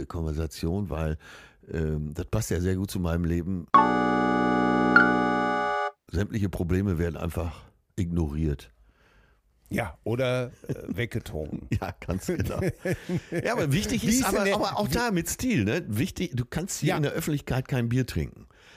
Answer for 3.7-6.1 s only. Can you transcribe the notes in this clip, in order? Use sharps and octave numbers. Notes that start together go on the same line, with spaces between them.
B1 G#4 D5 F#5 A5 C#6
F6 F#6